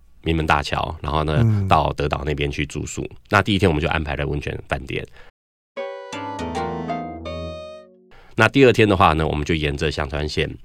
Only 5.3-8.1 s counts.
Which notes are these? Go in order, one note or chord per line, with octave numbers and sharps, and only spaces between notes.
G4 B4 C#5
G#2 C#4 D4 F5
E2 A3 A#4 D#5 F#5
F#3 A#3 F4 F#4 A#4 G5
D#4 C5 F5
C#5 D#5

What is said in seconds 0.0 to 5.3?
明门大桥，然后呢到德岛那边去住宿。嗯、那第一天我们就安排了温泉饭店，